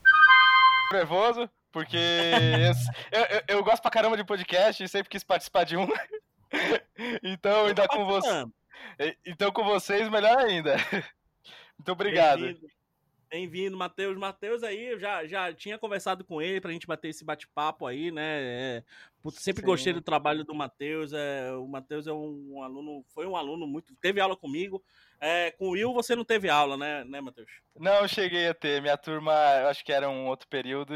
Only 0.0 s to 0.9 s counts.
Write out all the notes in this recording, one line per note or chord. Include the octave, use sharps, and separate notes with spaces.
G6
D#6
G6
C6